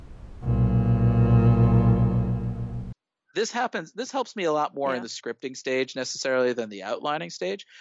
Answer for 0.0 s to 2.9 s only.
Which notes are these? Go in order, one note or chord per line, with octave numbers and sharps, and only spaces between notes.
B1 A#2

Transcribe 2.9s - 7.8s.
this happens this helps me a lot more Yeah. in the scripting stage necessarily than the outlining stage